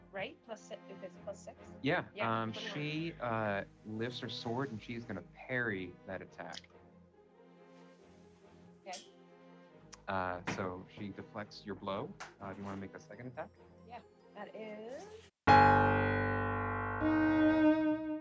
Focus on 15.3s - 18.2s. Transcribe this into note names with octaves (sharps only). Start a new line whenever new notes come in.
G1 G#5
D#4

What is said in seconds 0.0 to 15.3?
right? Plus six, if it's plus six. Yeah. Yeah, um, 21. she uh, lifts her sword and she's going to parry that attack. Okay. Uh, so she deflects your blow. Uh, do you want to make a second attack? Yeah, that is